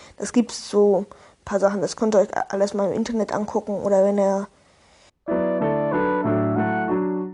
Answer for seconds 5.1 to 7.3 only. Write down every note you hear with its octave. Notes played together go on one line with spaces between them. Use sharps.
F#3 B3 E4 D5
D3 A3 E4 A4 D5
F#3 D4 A4 B4
A2 F#3 D4 F#4 A4 E5
F#3 A3 E4 A4 F#5
F#3 D4 F#4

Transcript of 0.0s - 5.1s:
Das gibt's so paar Sachen. Das könnt ihr euch alles mal im Internet angucken. Oder wenn ihr